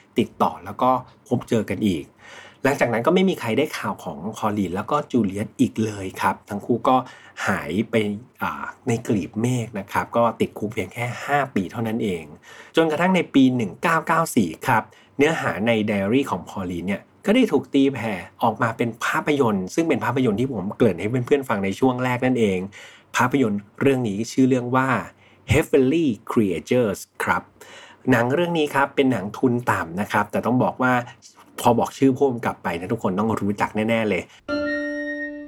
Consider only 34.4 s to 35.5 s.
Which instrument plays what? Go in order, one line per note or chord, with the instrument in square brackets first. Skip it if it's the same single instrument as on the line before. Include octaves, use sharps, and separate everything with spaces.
[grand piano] D4 [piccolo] F6
[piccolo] A#6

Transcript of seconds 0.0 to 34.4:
ติดต่อแล้วก็พบเจอกันอีกหลังจากนั้นก็ไม่มีใครได้ข่าวของคอลีนแล้วก็จูเลียตอีกเลยครับ ทั้งคู่ก็หายไป ในกลีบเมฆนะครับ ก็ติดคุกเพียงแค่ 5 ปีเท่านั้นเอง จนกระทั่งในปี 1994 ครับ เนื้อหาในไดอารี่ของพอลีนเนี่ยก็ได้ถูกตีแผ่ออกมาเป็นภาพยนตร์ ซึ่งเป็นภาพยนตร์ที่ผมเกริ่นให้เพื่อนๆฟังในช่วงแรกนั่นเองภาพยนตร์เรื่องนี้ชื่อเรื่องว่า Heavenly Creatures ครับ หนังเรื่องนี้ครับเป็นหนังทุนต่ำนะครับ แต่ต้องบอกว่าพอบอกชื่อผู้กำกับไปนะทุกคนต้องรู้จักแน่ ๆ เลย